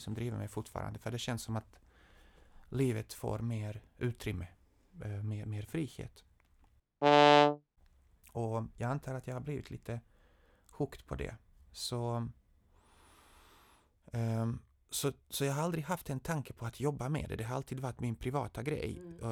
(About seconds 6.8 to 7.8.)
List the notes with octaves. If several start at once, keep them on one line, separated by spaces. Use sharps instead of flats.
D3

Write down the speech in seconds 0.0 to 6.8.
som driver mig fortfarande, för det känns som att livet får mer utrymme, eh, mer, mer frihet.